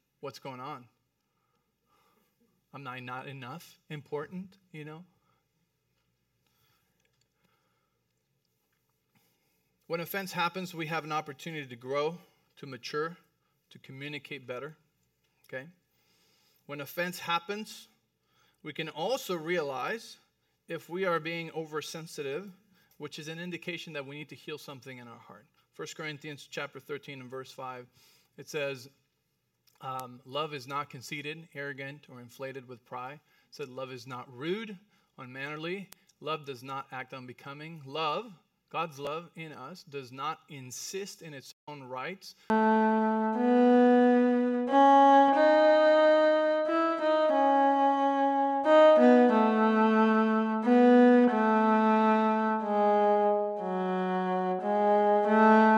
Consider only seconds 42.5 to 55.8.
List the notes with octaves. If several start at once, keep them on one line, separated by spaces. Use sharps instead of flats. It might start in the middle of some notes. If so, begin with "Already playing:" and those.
Already playing: A3
B3
C#4
D#4
E4
D#4
C#4
D#4
B3
A3
B3
A3
G#3
F#3
G#3
A3